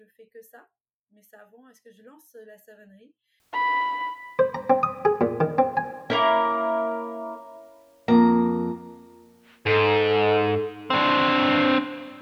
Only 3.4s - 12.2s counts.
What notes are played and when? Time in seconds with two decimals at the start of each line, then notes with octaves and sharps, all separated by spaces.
3.53 B5
4.39 C5
4.55 A#5
4.70 C4
4.83 D#6
5.05 G#4
5.21 A#2
5.40 D#3
5.58 C4
5.77 G#5
6.10 A#3 C#4 E4 A#4
8.08 F2 A#3 A#5
9.66 G#2 A4
10.90 C4 D4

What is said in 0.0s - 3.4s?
fais que ça, mes savons? Est-ce que je lance la savonnerie?